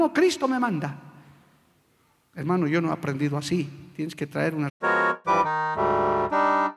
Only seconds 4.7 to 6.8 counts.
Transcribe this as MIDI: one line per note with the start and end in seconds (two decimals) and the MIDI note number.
4.83 5.11 53
4.83 5.11 56
4.83 5.11 59
4.83 5.11 66
4.83 5.11 70
4.83 5.11 73
5.27 5.41 43
5.27 5.41 52
5.27 5.41 53
5.27 5.41 55
5.27 5.41 71
5.27 5.41 86
5.44 5.74 51
5.44 5.74 63
5.76 6.26 38
5.76 6.26 44
5.76 6.26 55
5.76 6.26 57
6.31 6.66 55
6.31 6.66 62
6.31 6.66 63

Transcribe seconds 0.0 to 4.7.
no, Cristo me manda. Hermano, yo no he aprendido así. Tienes que traer una